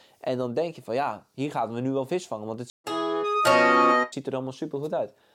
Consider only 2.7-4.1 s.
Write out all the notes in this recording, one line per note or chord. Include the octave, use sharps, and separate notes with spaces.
E3 G#4
D#6
B2 F3 C#4 D#5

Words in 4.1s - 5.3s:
ziet er allemaal super goed uit.